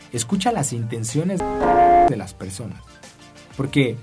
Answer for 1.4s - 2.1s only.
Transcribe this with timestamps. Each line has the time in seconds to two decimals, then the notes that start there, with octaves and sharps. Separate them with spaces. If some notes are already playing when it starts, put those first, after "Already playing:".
Already playing: G#3 C4 G#4
1.60 D3 F3 A#3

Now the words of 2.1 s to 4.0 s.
de las personas. Porque